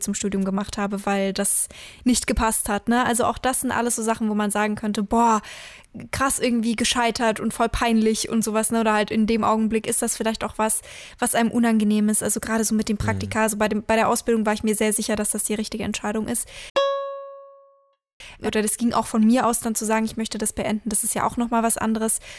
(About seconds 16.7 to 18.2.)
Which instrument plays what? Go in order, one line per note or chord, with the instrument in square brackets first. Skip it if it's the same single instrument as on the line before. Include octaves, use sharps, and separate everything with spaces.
[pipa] C#5